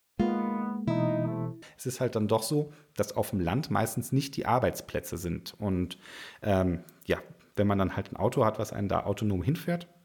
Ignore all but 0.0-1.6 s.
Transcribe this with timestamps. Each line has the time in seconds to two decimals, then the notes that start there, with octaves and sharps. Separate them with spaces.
0.20 D#3 G#3 A#3 B3 F4
0.88 B2 E3 D#4 E4
1.26 C3 A3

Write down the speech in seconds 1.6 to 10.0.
es ist halt dann doch so, dass auf dem Land meistens nicht die Arbeitsplätze sind. Und ähm, ja, wenn man dann halt ein Auto hat, was einen da autonom hinfährt,